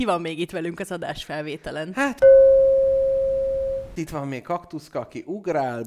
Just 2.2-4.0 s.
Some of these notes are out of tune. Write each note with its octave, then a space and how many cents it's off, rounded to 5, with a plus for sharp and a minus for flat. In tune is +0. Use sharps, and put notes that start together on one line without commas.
C5 +45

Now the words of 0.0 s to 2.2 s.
van még itt velünk az adás felvételen. Hát